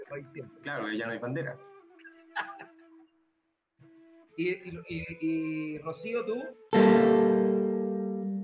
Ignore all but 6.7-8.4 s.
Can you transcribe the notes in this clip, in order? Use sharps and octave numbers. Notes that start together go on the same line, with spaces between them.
G3 A#3 A4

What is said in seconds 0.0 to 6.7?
Claro, ya no hay bandera. ¿Y, y, y, Rocío, tú?